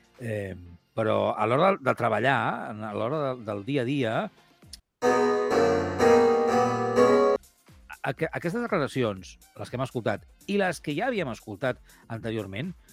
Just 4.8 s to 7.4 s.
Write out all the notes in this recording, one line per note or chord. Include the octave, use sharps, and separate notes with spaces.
B2 G#3 B3 D#4
F#2 D3 F3 A3
B2 G3 A#3 D#4 G#4
A#2 G3 B3
B2 G#3 C#4